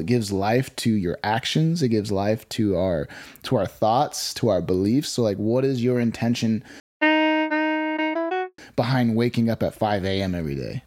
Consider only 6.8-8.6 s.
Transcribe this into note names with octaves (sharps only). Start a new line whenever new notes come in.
D#4
D#4
D#4
E4
F#4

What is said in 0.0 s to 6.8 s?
It gives life to your actions. It gives life to our to our thoughts to our beliefs. So like what is your intention